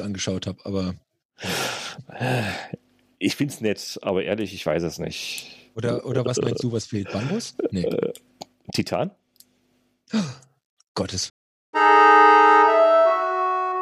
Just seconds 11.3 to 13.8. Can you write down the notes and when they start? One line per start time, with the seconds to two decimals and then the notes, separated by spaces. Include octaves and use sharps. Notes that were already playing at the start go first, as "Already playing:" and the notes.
11.75 D#4 G#4 A4 A#5
12.67 E5
13.06 F#4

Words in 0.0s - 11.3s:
angeschaut habe, aber. Ich find's nett, aber ehrlich, ich weiß es nicht. Oder, oder was meinst du, was fehlt? Bambus? Nee. Äh, Titan? Gottes